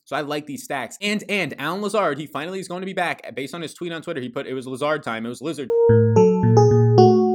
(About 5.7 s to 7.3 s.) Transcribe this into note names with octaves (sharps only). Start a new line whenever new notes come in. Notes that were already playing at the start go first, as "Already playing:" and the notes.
Already playing: A#4
A2
F#3 A4
A#2
G#4
A#2
A3 F#4